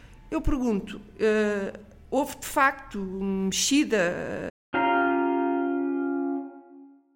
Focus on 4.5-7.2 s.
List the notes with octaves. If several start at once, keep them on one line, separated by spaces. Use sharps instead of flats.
C#4 F4 G4 F5 A#5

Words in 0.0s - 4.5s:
eu pergunto, uh, houve de facto mexida